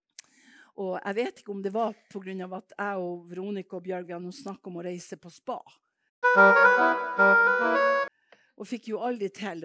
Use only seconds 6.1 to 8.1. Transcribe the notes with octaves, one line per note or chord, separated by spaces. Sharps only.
B4
G3 A#4
C#5
B4
B3 E4
G3 A#4
B4
A#3 E4
C#5